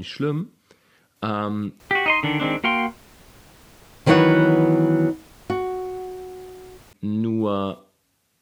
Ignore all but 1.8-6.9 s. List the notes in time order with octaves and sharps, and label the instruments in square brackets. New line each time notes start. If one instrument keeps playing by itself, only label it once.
[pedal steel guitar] F#4 G4
D#4 D#5 C6
D3 D#3 D4
D#3 G#3 C4 D4
A#3 F#4 F5 G5 C6
[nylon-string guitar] D#3 E3 F#3 B3 C#5 F#5
F#4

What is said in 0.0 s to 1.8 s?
nicht schlimm. Ähm,